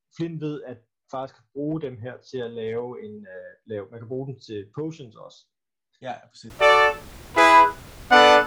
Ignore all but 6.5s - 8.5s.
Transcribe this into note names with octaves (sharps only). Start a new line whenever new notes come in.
F#4 A4 D5
E4 G#4 B4
B3 D4 A4 D5 F#5